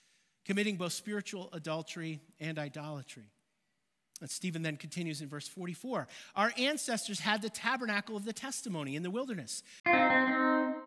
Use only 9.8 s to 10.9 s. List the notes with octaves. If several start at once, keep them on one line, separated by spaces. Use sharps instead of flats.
F4
C4 D#4
C4
C4 D#4